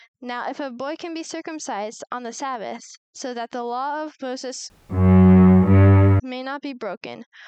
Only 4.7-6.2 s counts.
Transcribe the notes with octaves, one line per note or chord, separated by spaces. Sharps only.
F#2
G2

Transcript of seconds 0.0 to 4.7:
Now, if a boy can be circumcised on the Sabbath, so that the law of Moses